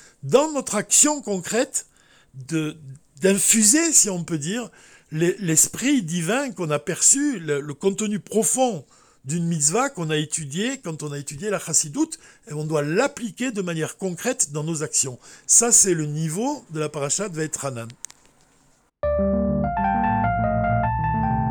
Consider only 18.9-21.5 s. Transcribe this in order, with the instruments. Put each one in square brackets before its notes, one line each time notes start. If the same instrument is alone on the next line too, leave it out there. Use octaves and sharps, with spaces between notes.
[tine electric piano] D2 D5
G3
A#3
D3
A#1 F5
G3 A5
G5
A#3
A2 A5
A#1 F5
A3 D#5
A#1
A#2 F5
C2 A5
D#3
A5
A3
G5
C3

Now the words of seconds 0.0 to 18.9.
dans notre action concrète, d'infuser, si on peut dire, l'esprit divin qu'on a perçu, le contenu profond d'une mitzvah qu'on a étudiée quand on a étudié la chassidoute, et on doit l'appliquer de manière concrète dans nos actions. Ça, c'est le niveau de la paracha de.